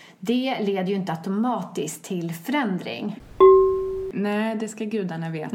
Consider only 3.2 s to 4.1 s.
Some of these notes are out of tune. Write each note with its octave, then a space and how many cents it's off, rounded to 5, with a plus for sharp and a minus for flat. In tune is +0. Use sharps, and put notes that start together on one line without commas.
G4 -45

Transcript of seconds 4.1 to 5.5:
Nej, det ska gudarna veta.